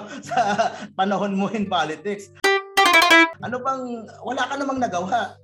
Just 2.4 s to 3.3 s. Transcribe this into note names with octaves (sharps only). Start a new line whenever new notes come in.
G4
G4
F4
E4
F4
E4